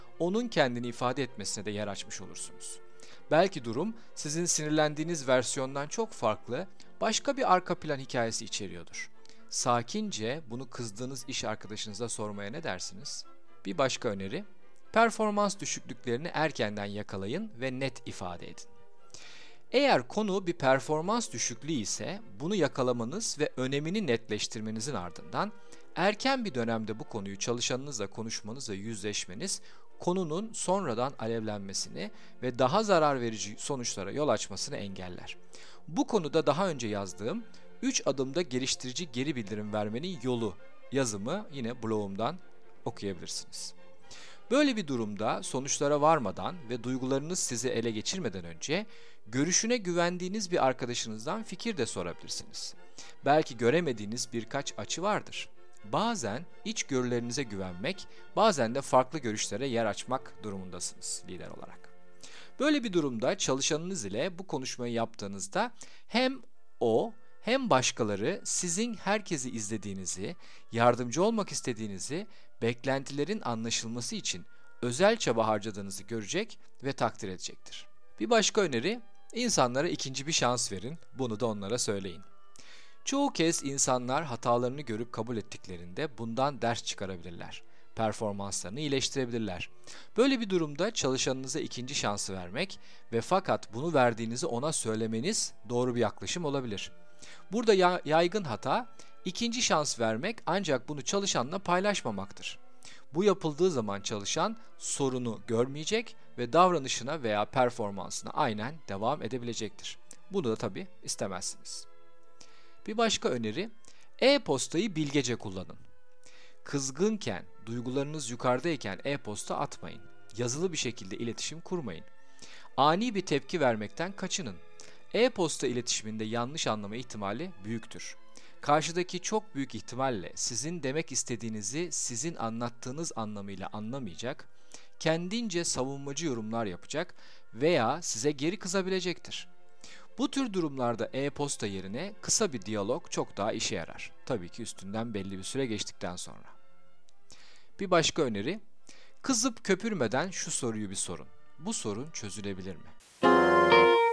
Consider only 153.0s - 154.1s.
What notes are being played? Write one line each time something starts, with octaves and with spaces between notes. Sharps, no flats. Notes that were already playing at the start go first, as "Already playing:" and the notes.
E2 F#3 C4 F4 G#4 C6
A#4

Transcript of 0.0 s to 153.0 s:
onun kendini ifade etmesine de yer açmış olursunuz. Belki durum sizin sinirlendiğiniz versiyondan çok farklı, başka bir arka plan hikayesi içeriyordur. Sakince bunu kızdığınız iş arkadaşınıza sormaya ne dersiniz? Bir başka öneri, performans düşüklüklerini erkenden yakalayın ve net ifade edin. Eğer konu bir performans düşüklüğü ise bunu yakalamanız ve önemini netleştirmenizin ardından erken bir dönemde bu konuyu çalışanınızla konuşmanız ve yüzleşmeniz konunun sonradan alevlenmesini ve daha zarar verici sonuçlara yol açmasını engeller. Bu konuda daha önce yazdığım 3 adımda geliştirici geri bildirim vermenin yolu yazımı yine blogumdan okuyabilirsiniz. Böyle bir durumda sonuçlara varmadan ve duygularınız sizi ele geçirmeden önce görüşüne güvendiğiniz bir arkadaşınızdan fikir de sorabilirsiniz. Belki göremediğiniz birkaç açı vardır. Bazen iç görülerinize güvenmek, bazen de farklı görüşlere yer açmak durumundasınız lider olarak. Böyle bir durumda çalışanınız ile bu konuşmayı yaptığınızda hem o hem başkaları sizin herkesi izlediğinizi, yardımcı olmak istediğinizi, beklentilerin anlaşılması için özel çaba harcadığınızı görecek ve takdir edecektir. Bir başka öneri, insanlara ikinci bir şans verin, bunu da onlara söyleyin. Çoğu kez insanlar hatalarını görüp kabul ettiklerinde bundan ders çıkarabilirler. Performanslarını iyileştirebilirler. Böyle bir durumda çalışanınıza ikinci şansı vermek ve fakat bunu verdiğinizi ona söylemeniz doğru bir yaklaşım olabilir. Burada yaygın hata ikinci şans vermek ancak bunu çalışanla paylaşmamaktır. Bu yapıldığı zaman çalışan sorunu görmeyecek ve davranışına veya performansına aynen devam edebilecektir. Bunu da tabi istemezsiniz. Bir başka öneri, e-postayı bilgece kullanın. Kızgınken, duygularınız yukarıdayken e-posta atmayın. Yazılı bir şekilde iletişim kurmayın. Ani bir tepki vermekten kaçının. E-posta iletişiminde yanlış anlama ihtimali büyüktür. Karşıdaki çok büyük ihtimalle sizin demek istediğinizi sizin anlattığınız anlamıyla anlamayacak, kendince savunmacı yorumlar yapacak veya size geri kızabilecektir. Bu tür durumlarda e-posta yerine kısa bir diyalog çok daha işe yarar. Tabii ki üstünden belli bir süre geçtikten sonra. Bir başka öneri, kızıp köpürmeden şu soruyu bir sorun bu sorun çözülebilir mi?